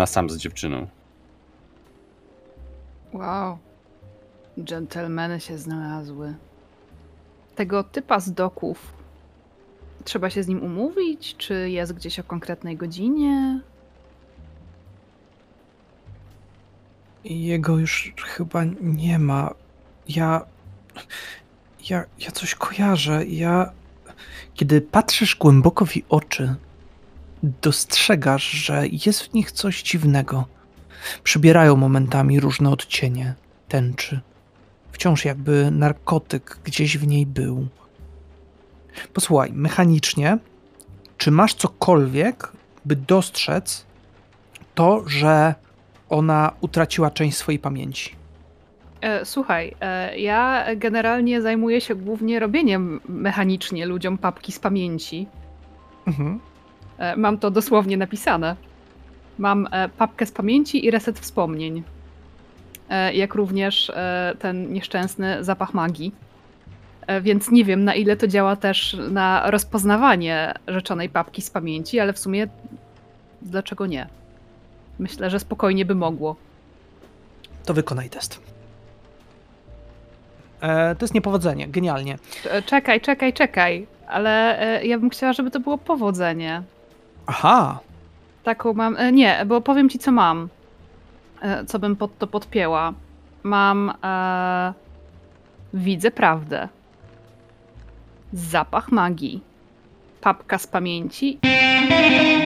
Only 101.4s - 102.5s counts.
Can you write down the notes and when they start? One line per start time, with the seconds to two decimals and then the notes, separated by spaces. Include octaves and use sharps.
101.44 C4
101.90 E4
102.00 D#4
102.10 C4
102.19 D#4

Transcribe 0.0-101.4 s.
na sam z dziewczyną. Wow. Dżentelmeny się znalazły. Tego typa z doków. Trzeba się z nim umówić? Czy jest gdzieś o konkretnej godzinie? Jego już chyba nie ma. Ja. Ja, ja coś kojarzę. Ja. Kiedy patrzysz głęboko w jej oczy, dostrzegasz, że jest w nich coś dziwnego. Przybierają momentami różne odcienie tęczy. Wciąż jakby narkotyk gdzieś w niej był. Posłuchaj, mechanicznie, czy masz cokolwiek, by dostrzec to, że ona utraciła część swojej pamięci. E, słuchaj, e, ja generalnie zajmuję się głównie robieniem mechanicznie ludziom papki z pamięci. Mhm. E, mam to dosłownie napisane. Mam papkę z pamięci i reset wspomnień. Jak również ten nieszczęsny zapach magii. E, więc nie wiem, na ile to działa też na rozpoznawanie rzeczonej papki z pamięci, ale w sumie dlaczego nie? Myślę, że spokojnie by mogło. To wykonaj test. E, to jest niepowodzenie, genialnie. E, Czekaj, czekaj, czekaj. Ale e, ja bym chciała, żeby to było powodzenie. Aha, Taką mam. Nie, bo powiem ci, co mam. Co bym pod to podpięła. Mam. E, widzę prawdę. Zapach magii. Papka z pamięci